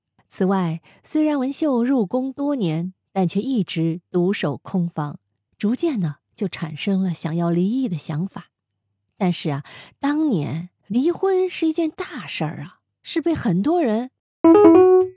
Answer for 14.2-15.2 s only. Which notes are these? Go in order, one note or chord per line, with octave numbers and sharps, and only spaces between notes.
E4
G#4
E4
F#4